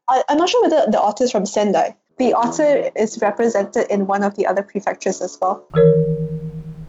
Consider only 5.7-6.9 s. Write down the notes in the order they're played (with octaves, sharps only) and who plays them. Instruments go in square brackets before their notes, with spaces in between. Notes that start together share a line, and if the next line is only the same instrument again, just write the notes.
[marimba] D#3 E3 A#4 C#5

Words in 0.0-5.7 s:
I, I'm not sure whether the otter is from Sendai. The otter is represented in one of the other prefectures as well.